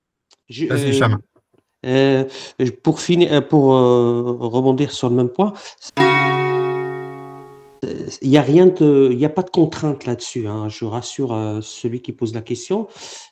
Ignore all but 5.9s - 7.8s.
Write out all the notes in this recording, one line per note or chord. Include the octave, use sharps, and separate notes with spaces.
C#3 F#4